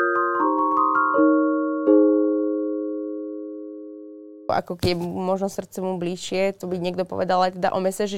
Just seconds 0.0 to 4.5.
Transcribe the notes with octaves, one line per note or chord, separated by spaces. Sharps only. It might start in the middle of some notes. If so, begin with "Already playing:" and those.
Already playing: F4 A#4 C#5 D#6 F6 G6 G#6
C6 D#6
C6
D#4 G4 C5 A#5 C#6
A#5 C#6
C#6
C6 D#6
C#6 F6
D#4 A#4 C#5
D#4 G#4 C5